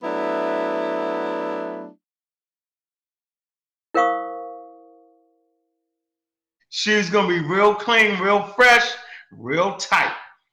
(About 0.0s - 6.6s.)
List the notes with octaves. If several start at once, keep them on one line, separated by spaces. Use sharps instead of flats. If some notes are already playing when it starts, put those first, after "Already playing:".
F#3 A3 B3 D4 E4
E4 A#4 C5 F5 C#6 D#6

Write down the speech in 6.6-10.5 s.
Shoes gonna be real clean, real fresh, real tight.